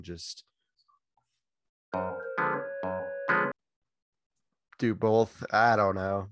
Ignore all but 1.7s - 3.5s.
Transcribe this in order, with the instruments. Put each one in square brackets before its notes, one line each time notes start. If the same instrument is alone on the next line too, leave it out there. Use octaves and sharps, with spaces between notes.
[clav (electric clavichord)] F#2 [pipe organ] A#4 C5
[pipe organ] A#4 C5
[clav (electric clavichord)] D3 F3 G#3 B3
[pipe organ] B4 C#5
[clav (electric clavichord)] F#2
D3 F3 G#3 B3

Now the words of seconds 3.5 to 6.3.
do both. I don't know.